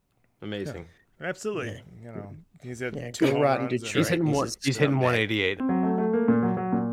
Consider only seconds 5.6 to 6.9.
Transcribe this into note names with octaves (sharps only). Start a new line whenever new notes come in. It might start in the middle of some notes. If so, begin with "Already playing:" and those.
Already playing: C4
F#3
A3
A3
A#3
A#2
F#3
F#3
A#2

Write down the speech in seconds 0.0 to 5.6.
Amazing. Absolutely. You know, he's at Yeah, two home rotten runs and- Detroit. He's hitting He's one. a He's hitting 188.